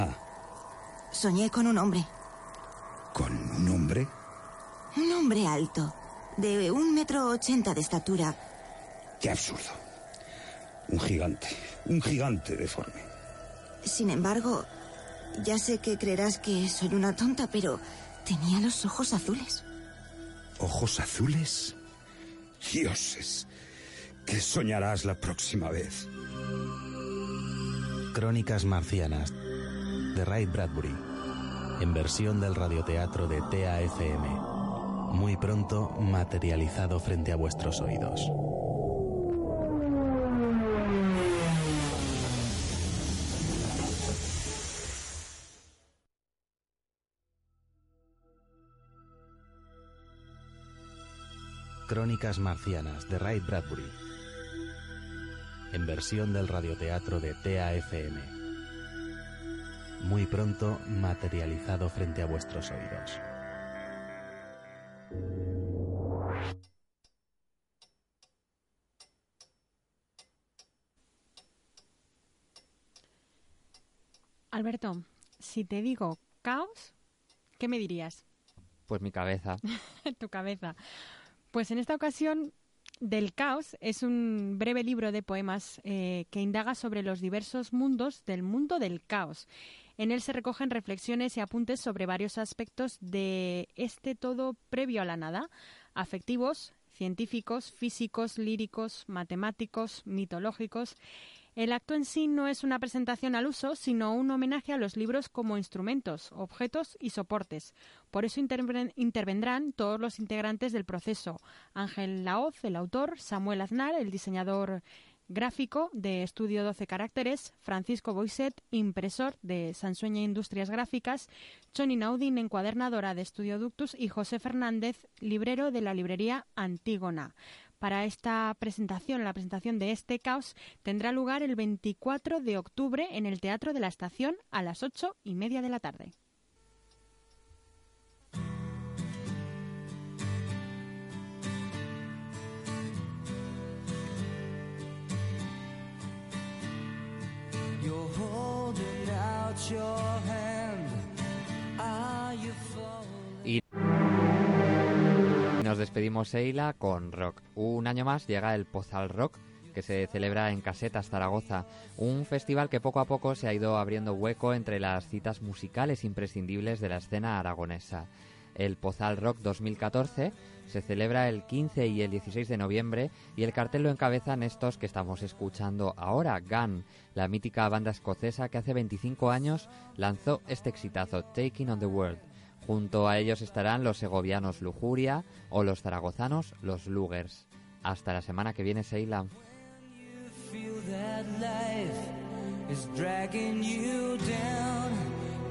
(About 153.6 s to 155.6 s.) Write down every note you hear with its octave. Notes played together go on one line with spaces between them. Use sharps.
G#2 E3 G3 G4
F#4
G#2 D#3 G3 G4
G2 D3 G3